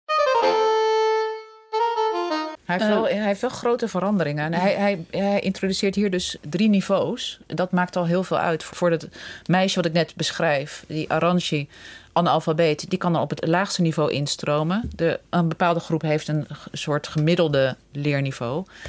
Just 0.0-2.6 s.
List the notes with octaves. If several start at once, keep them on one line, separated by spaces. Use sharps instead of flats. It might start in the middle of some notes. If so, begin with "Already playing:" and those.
D#5
D5
C5
A#4
C4 F4 A4
A4
A#4
A4
F4
D#4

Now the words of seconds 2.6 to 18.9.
Hij heeft, wel, hij heeft wel grote veranderingen. En hij, hij, hij introduceert hier dus drie niveaus. En dat maakt al heel veel uit. Voor dat meisje wat ik net beschrijf, die Aranji, analfabeet, die kan dan op het laagste niveau instromen. De, een bepaalde groep heeft een soort gemiddelde leerniveau.